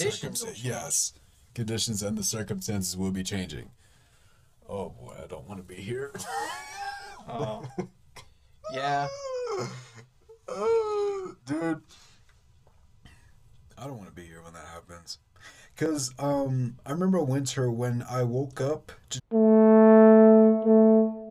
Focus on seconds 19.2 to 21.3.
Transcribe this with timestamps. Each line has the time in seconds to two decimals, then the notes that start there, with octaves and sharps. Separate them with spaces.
19.34 A3
20.64 A3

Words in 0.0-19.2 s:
conditions. circumstan- Yes. Conditions and the circumstances will be changing. Oh boy, I don't want to be here. Oh. Yeah. Dude. I don't want to be here when that happens. Cause um I remember winter when I woke up to